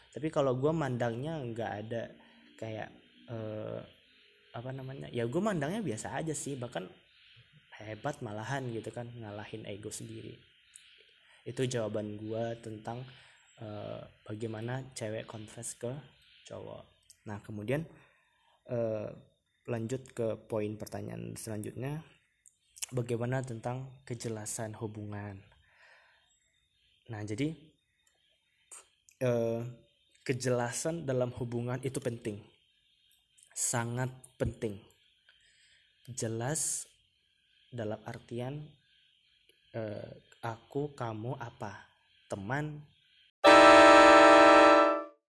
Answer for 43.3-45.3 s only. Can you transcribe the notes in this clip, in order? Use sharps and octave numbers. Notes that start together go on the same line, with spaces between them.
D#4 E4 G4 A4 D5 E5